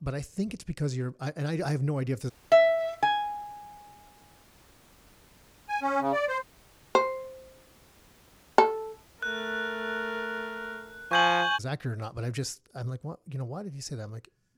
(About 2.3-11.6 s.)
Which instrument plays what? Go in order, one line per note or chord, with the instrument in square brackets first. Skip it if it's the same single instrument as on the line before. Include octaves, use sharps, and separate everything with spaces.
[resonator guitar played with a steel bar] E5
G#5
[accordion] G#5
C#4
C#3
D5
C5
[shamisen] C5
A4
[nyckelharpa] A3 A#4 [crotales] F#6
[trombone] F3 [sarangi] G#5 [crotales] C#6 G6 F#7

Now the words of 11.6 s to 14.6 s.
is accurate or not. But I've just, I'm like, what, you know, why did he say that? I'm like,